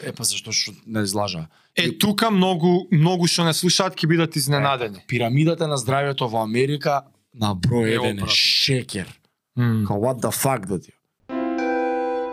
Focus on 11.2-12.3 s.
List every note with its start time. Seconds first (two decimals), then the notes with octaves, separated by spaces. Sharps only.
11.29 C4 E4 F4
11.58 B4 G5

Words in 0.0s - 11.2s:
Е па зашто што не излажа. Е тука многу многу што не слушаат ќе бидат изненадени. Пирамидата на здравјето во Америка на број Е, еден е обратно. шекер. М, Као what the fuck да ти.